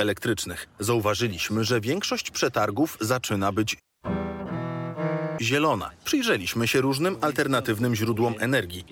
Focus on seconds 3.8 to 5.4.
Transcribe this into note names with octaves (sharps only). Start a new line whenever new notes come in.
E2 G3
B2 E3
D#3 E3